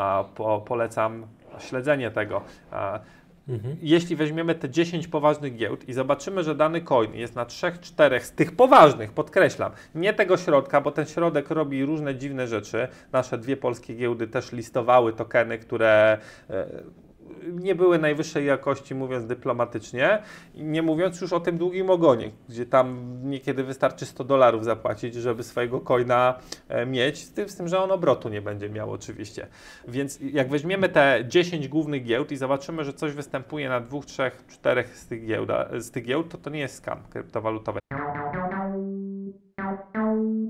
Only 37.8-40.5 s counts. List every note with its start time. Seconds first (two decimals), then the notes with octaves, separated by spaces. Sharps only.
37.91 C#3
37.97 D3
38.15 D3
38.33 F#3
38.51 G3
39.58 G3
39.95 A3